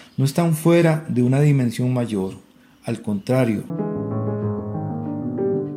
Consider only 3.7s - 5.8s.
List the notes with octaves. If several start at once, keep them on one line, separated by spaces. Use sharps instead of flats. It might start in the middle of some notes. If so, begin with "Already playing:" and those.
Already playing: D3 E3
G#3
A1
A2
G#3
G#2
G#2
D#3
A#3
D4
B2
G3
D3